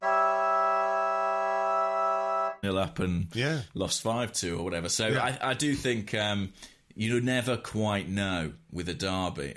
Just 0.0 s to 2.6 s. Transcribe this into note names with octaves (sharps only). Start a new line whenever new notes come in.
G3 C#5 E5 E6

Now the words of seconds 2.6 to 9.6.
0 up and Yeah. lost 5 2 or whatever. So Yeah. I, I do think um, you never quite know with a derby.